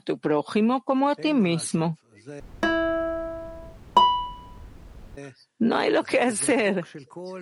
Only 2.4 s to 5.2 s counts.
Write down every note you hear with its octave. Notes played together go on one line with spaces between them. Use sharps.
E4
B5